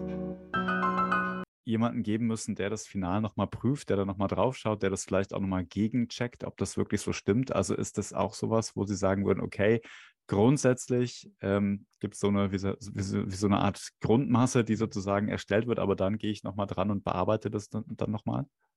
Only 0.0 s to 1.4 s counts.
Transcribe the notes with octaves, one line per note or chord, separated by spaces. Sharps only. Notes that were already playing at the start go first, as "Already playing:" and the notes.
Already playing: D#2 D#3 F#3
B2 F#3 B3 E6 G6
D#6 F#6
C6 E6
C6 E6
D#6 F#6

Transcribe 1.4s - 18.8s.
jemanden geben müssen, der das Final nochmal prüft, der da nochmal drauf schaut, der das vielleicht auch nochmal gegencheckt, ob das wirklich so stimmt. Also ist das auch sowas, wo Sie sagen würden, okay, grundsätzlich ähm, gibt es so eine, wie so, wie, so, eine Art Grundmasse, die sozusagen erstellt wird, aber dann gehe ich nochmal dran und bearbeite das dann, dann nochmal?